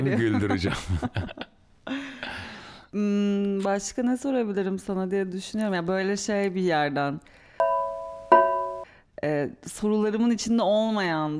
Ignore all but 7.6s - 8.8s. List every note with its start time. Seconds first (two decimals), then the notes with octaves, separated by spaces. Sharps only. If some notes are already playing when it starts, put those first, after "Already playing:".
Already playing: C#5 E5 B5
8.32 F#4 C#5 E5 B5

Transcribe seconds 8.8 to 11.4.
e, sorularımın içinde olmayan